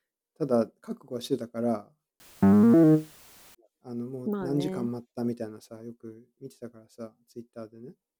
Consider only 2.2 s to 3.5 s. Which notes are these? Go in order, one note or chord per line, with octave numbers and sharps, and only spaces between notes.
G2
G#2
A#2
E3
D#3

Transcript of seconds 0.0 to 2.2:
ただ覚悟はしてたから、